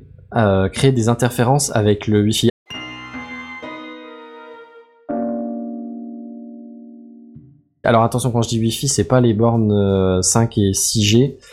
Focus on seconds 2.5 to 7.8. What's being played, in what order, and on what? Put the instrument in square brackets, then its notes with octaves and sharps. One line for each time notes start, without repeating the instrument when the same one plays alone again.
[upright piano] B1 F7 [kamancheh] C6
[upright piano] E2
B3 D#4 B4
[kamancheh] A#4
[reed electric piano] A#3 C#4 D4 F#4 D5 F5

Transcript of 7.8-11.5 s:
Alors attention, quand je dis Wi-Fi, c'est pas les bornes euh, 5 et 6G,